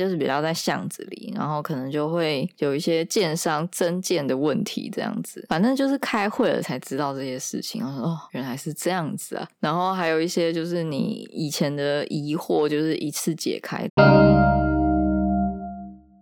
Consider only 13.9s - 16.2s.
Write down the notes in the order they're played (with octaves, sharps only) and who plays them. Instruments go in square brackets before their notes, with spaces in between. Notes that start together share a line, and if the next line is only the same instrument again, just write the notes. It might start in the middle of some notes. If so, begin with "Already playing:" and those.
[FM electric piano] C#2 G3 D#4 F5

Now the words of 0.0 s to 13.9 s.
就是比较在巷子里，然后可能就会有一些建商增建的问题这样子。反正就是开会了才知道这些事情。我说哦，原来是这样子啊。然后还有一些就是你以前的疑惑，就是一次解开。